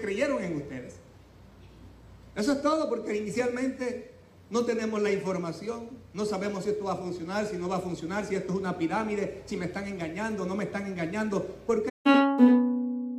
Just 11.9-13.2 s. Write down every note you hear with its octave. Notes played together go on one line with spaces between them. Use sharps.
C#4
B3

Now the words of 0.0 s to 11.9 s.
creyeron en ustedes. Eso es todo porque inicialmente no tenemos la información, no sabemos si esto va a funcionar, si no va a funcionar, si esto es una pirámide, si me están engañando, no me están engañando, porque